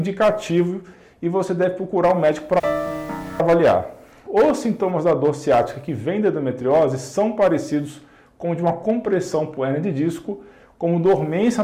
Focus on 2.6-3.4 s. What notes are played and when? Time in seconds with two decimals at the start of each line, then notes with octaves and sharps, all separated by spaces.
2.63 D#3 D5 E5
2.86 D#3
3.09 F#2